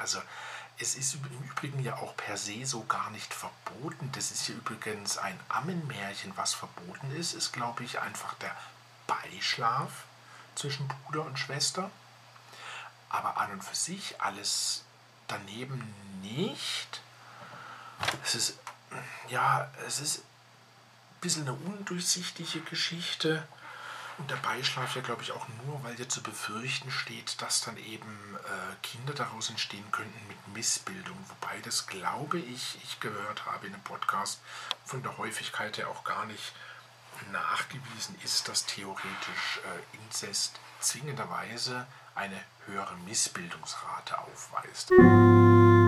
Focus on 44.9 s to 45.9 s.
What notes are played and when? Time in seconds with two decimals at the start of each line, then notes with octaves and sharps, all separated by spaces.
44.91 F#4
44.98 G#2 F3 B3 F4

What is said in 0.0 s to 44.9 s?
Also es ist im Übrigen ja auch per se so gar nicht verboten. Das ist ja übrigens ein Ammenmärchen. Was verboten ist, ist, glaube ich, einfach der Beischlaf zwischen Bruder und Schwester. Aber an und für sich alles daneben nicht. Es ist, ja, es ist bisschen eine undurchsichtige Geschichte. Und der Beischlaf ja, glaube ich, auch nur, weil ja zu befürchten steht, dass dann eben äh, Kinder daraus entstehen könnten mit Missbildung. Wobei das, glaube ich, ich gehört habe in einem Podcast von der Häufigkeit her auch gar nicht nachgewiesen ist, dass theoretisch äh, Inzest zwingenderweise eine höhere Missbildungsrate aufweist.